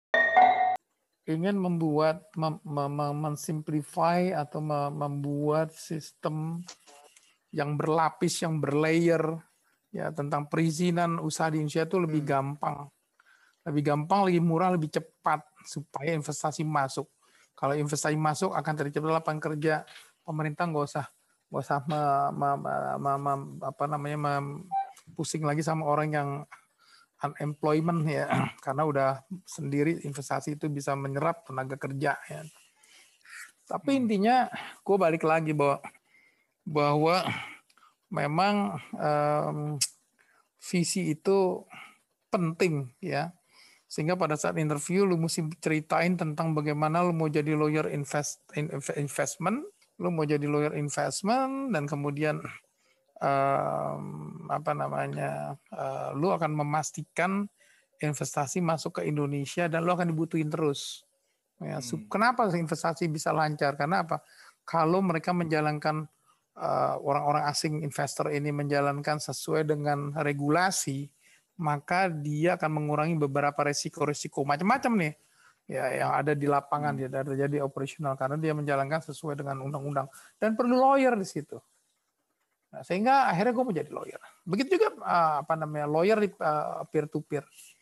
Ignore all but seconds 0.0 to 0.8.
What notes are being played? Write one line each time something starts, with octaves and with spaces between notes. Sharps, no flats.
E5
F#5
F5